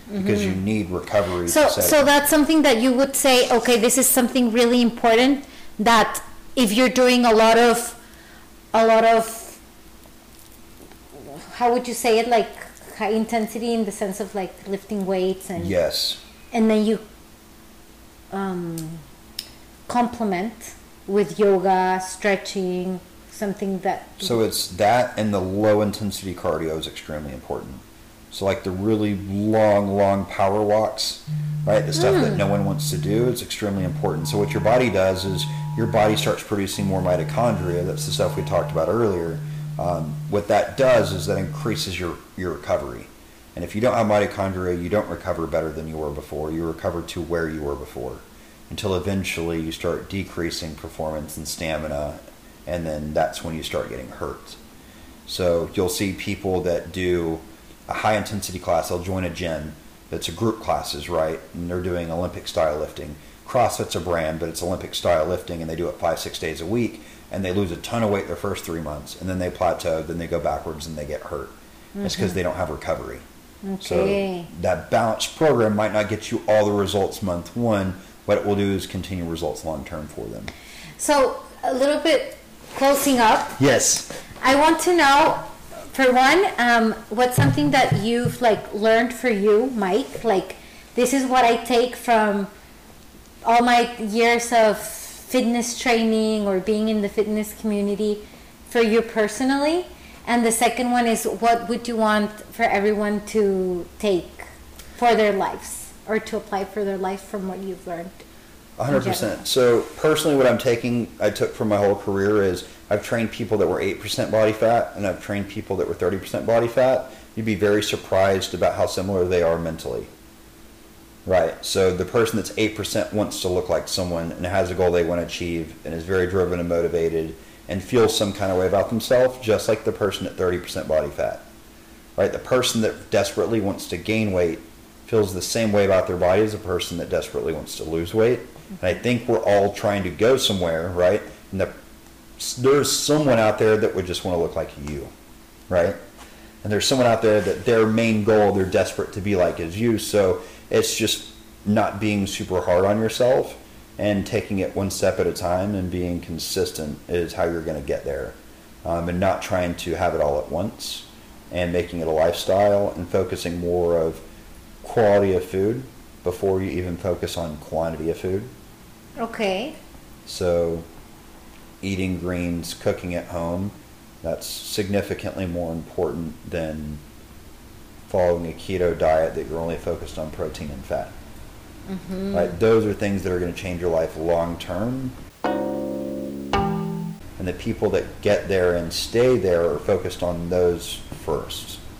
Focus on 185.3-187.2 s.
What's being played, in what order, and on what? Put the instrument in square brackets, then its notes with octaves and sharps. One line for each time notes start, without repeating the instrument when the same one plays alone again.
[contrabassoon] C#2 [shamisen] D#4 F#4 [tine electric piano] E4 C5 D5
[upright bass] E3 G#3 [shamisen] G3 [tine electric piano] A5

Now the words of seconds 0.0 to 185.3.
Because you mm-hmm. need recovery. So, so that's something that you would say, okay, this is something really important that if you're doing a lot of, a lot of, how would you say it, like high intensity in the sense of like lifting weights and, yes, and then you um, complement with yoga, stretching, something that. So it's that and the low intensity cardio is extremely important. So like the really long, long power walks, right? The stuff that no one wants to do, it's extremely important. So what your body does is your body starts producing more mitochondria. That's the stuff we talked about earlier. Um, what that does is that increases your, your recovery. And if you don't have mitochondria, you don't recover better than you were before. You recover to where you were before until eventually you start decreasing performance and stamina, and then that's when you start getting hurt. So you'll see people that do a high intensity class, they'll join a gym that's a group classes, right? And they're doing Olympic style lifting. CrossFit's a brand, but it's Olympic style lifting, and they do it five, six days a week, and they lose a ton of weight their first three months, and then they plateau, then they go backwards and they get hurt. It's because mm-hmm. they don't have recovery. Okay. So that balanced program might not get you all the results month one. What it will do is continue results long term for them. So, a little bit closing up, Yes. I want to know, for one, um, what's something that you've like learned for you, Mike? Like, this is what I take from all my years of fitness training or being in the fitness community for you personally. And the second one is, what would you want for everyone to take for their lives or to apply for their life from what you've learned? 100%. So personally, what I'm taking, I took from my whole career is I've trained people that were eight percent body fat, and I've trained people that were thirty percent body fat. You'd be very surprised about how similar they are mentally. Right. So the person that's eight percent wants to look like someone and has a goal they want to achieve, and is very driven and motivated, and feels some kind of way about themselves, just like the person at thirty percent body fat. Right. The person that desperately wants to gain weight feels the same way about their body as a person that desperately wants to lose weight. And I think we're all trying to go somewhere, right? And the, there's someone out there that would just want to look like you, right? And there's someone out there that their main goal, they're desperate to be like is you. So it's just not being super hard on yourself and taking it one step at a time and being consistent is how you're going to get there. Um, and not trying to have it all at once and making it a lifestyle and focusing more of quality of food before you even focus on quantity of food. Okay. So, eating greens, cooking at home, that's significantly more important than following a keto diet that you're only focused on protein and fat. Mm-hmm. Right? Those are things that are going to change your life long term,